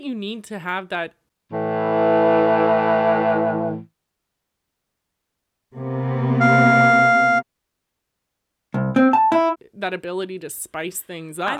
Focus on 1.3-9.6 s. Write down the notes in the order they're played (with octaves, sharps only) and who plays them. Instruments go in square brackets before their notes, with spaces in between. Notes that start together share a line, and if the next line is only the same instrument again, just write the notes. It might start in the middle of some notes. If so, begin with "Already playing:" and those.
[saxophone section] A2 E3
[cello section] C3 A#3 B3
[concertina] F5
[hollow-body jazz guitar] C2
C4
A5
E4